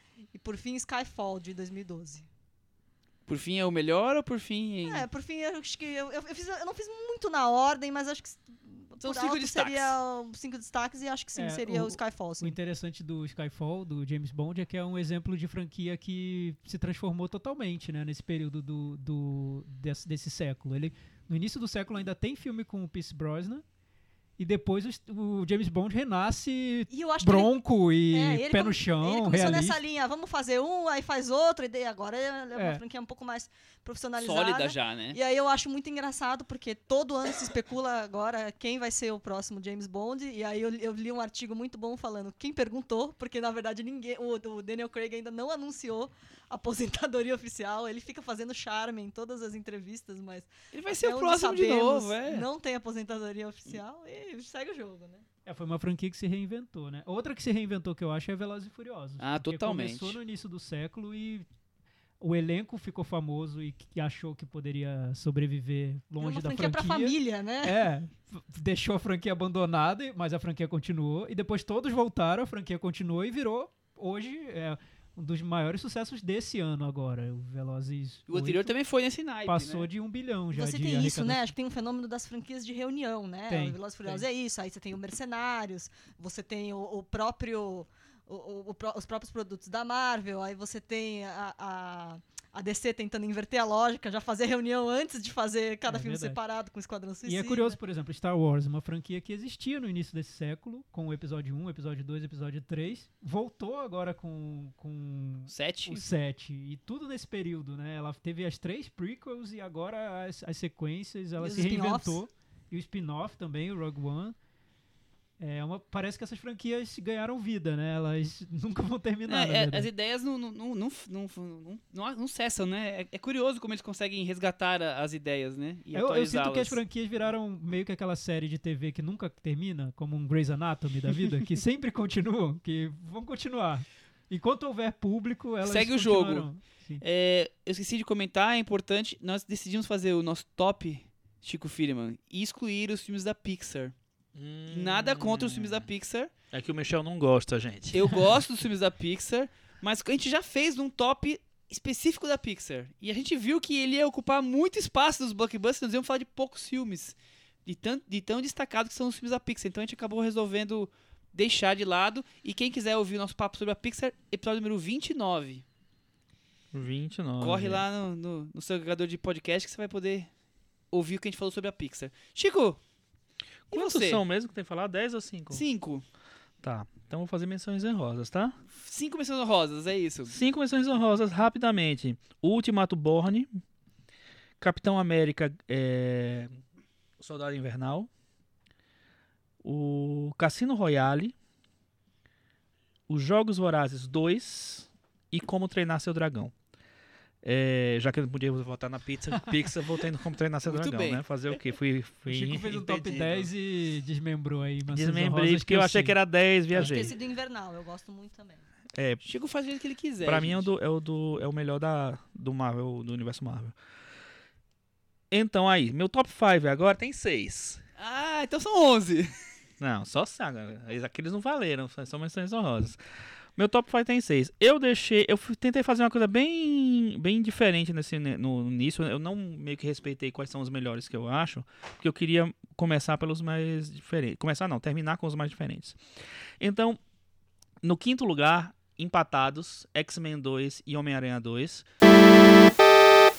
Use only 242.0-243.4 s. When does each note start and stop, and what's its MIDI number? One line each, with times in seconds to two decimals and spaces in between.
242.02 242.68 55
242.02 242.68 57
242.02 242.68 64
242.79 243.28 67
242.79 243.28 69
242.79 243.28 75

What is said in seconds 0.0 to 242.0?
E por fim, Skyfall, de 2012. Por fim é o melhor ou por fim... É, por fim, eu acho que eu, eu, eu fiz- eu não fiz muito na ordem, mas acho que São por cinco destaques. seria os cinco destaques e acho que sim, É, seria o, o- Skyfall. O Sim. interessante do Skyfall, do James Bond, é que é um exemplo de franquia que se transformou totalmente, né? Nesse período do, do- desse, desse século. Ele, no início do século ainda tem filme com o Pierce Brosnan, e depois o, o James Bond renasce E eu acho que ele- bronco e É, ele pé no chão, Ele começou realista. nessa linha, vamos fazer um, aí faz outro, e agora é uma É. franquia um pouco mais profissionalizada. Sólida já, né? E aí eu acho muito engraçado, porque todo ano se especula agora quem vai ser o próximo James Bond, e aí eu, eu li um artigo muito bom falando quem perguntou, porque na verdade ninguém, o, o Daniel Craig ainda não anunciou a aposentadoria oficial, ele fica fazendo charme em todas as entrevistas, mas Ele vai ser o próximo de sabemos, novo, é. Não tem aposentadoria oficial e segue o jogo, né? É, foi uma franquia que se reinventou, né? Outra que se reinventou que eu acho é Velozes e Furiosos. Ah, totalmente. Começou no início do século e o elenco ficou famoso e que achou que poderia sobreviver longe uma da franquia franquia. pra família, né? É, deixou a franquia abandonada, mas a franquia continuou. E depois todos voltaram, a franquia continuou e virou, hoje, é, um dos maiores sucessos desse ano agora. O Velozes O anterior 8 também foi nesse naipe, passou né? de um bilhão já Você de tem isso, né? Acho que tem um fenômeno das franquias de reunião, né? Tem, o Velozes e Furiosos é isso. Aí você tem o Mercenários, você tem o, o próprio... o- o- os próprios produtos da Marvel, aí você tem a, a, a DC tentando inverter a lógica, já fazer reunião antes de fazer cada É filme verdade. separado com o Esquadrão Suicida. E é curioso, por exemplo, Star Wars, uma franquia que existia no início desse século, com o episódio 1, episódio 2, episódio 3, voltou agora com, com Sete. o 7. E tudo nesse período, né? Ela teve as três prequels e agora as, as sequências, ela E se reinventou. E o spin-off também, o Rogue One. É uma, parece que essas franquias ganharam vida, né? Elas nunca vão terminar. na É, é, as ideias não, não, não, não, não, não, não, cessam, né? É, é curioso como eles conseguem resgatar as ideias, né? Eu, eu sinto que as franquias viraram meio que aquela série de TV que nunca termina, como um Grey's Anatomy da vida, que sempre continuam, que vão continuar. Enquanto houver público, elas Segue o jogo. É, eu esqueci de comentar, é importante, nós decidimos fazer o nosso top Chico Firman e excluir os filmes da Pixar. Nada contra os filmes da Pixar. É que o Michel não gosta, gente. Eu gosto dos filmes da Pixar, mas a gente já fez um top específico da Pixar. E a gente viu que ele ia ocupar muito espaço nos blockbusters, nós íamos falar de poucos filmes. De tão, de tão destacado que são os filmes da Pixar. Então a gente acabou resolvendo deixar de lado. E quem quiser ouvir o nosso papo sobre a Pixar, episódio número 29. 29. Corre lá no, no, no seu agregador de podcast que você vai poder ouvir o que a gente falou sobre a Pixar. Chico, e Quantos você? são mesmo que tem que falar? 10 ou 5? Cinco. Tá. Então vou fazer menções honrosas, tá? Cinco menções honrosas, é isso. Cinco menções honrosas rapidamente. Ultimato Borne. Capitão América é... Soldado Invernal. O Cassino Royale. Os Jogos Vorazes 2. E Como Treinar Seu Dragão. É, já que eu não podia votar na pizza, Pixar, voltei no Como Treinar Seu Muito Dragão, bem. né? Fazer o quê? Fui, O fui Chico fez um top impedido. 10 e desmembrou aí. Desmembrei porque eu achei que era 10, Acho viajei. que esse do Invernal, eu gosto muito também. É, Chico faz o jeito que ele quiser. Pra mim é o, gente. do, é, o do, é o melhor da, do Marvel, do universo Marvel. Então aí, meu top 5 agora tem 6. Ah, então são 11. Não, só saga. Aqueles não valeram, são são menções honrosas. Meu top 5 tem 6. Eu deixei. Eu tentei fazer uma coisa bem, bem diferente nesse, ne- no início. Eu não meio que respeitei quais são os melhores que eu acho. Porque eu queria começar pelos mais diferentes. Começar não, terminar com os mais diferentes. Então, no quinto lugar, empatados, X-Men 2 e Homem-Aranha 2.